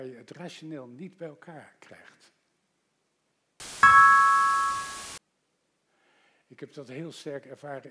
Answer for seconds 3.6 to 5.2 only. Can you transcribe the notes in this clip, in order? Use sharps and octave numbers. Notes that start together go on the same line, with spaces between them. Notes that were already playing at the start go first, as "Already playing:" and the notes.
C#6 E6 G#6